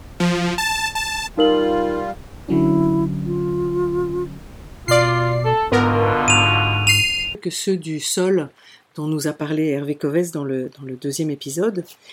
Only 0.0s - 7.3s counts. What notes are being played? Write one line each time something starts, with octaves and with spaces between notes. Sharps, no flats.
F3
A5
A5
G3 D#4 F4 A#4 F#7
D3 F#3 C#4 E4
F4
B2 F4 D5 C7
A4
G#2 B2 D3 B3 F4 A#4
G#2 D#7 F7
C7 D#7 F7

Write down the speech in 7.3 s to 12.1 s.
que ceux du sol dont nous a parlé Hervé Covès dans le, deuxième épisode,